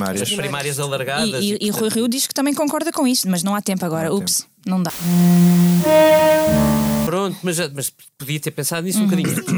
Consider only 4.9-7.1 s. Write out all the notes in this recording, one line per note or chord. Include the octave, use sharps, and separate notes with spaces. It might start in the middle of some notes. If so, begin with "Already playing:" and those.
F3
D#4
D2